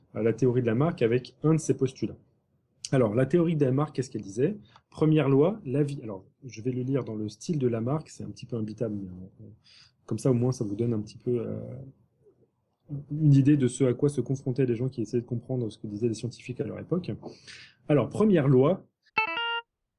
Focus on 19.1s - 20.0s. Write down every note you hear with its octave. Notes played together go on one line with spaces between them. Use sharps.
A4
E4
A#4